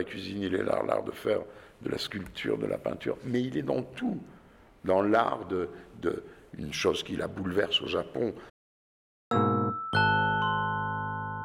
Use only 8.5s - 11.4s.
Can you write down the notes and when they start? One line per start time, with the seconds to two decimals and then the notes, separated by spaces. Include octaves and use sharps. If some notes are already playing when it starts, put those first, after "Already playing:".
9.31 G#2 B2 A#3 E6
9.93 G#1 A5 F#6 G7
10.42 C6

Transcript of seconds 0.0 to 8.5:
cuisine, il est dans l'art de faire de la sculpture, de la peinture, mais il est dans tout. Dans l'art de, une chose qui la bouleverse au Japon,